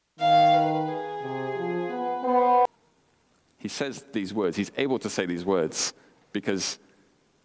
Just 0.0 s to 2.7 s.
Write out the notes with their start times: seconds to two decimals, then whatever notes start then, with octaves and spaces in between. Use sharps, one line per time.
0.19 D#3 F5
0.54 B4
0.88 G#4
1.22 C3
1.56 F3
1.90 B3 B4
2.24 B3 C5